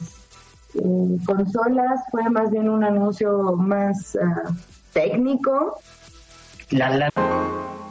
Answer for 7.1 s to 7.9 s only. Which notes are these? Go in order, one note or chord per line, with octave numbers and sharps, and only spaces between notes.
F2 D#3 G#3 C4 C6
C#6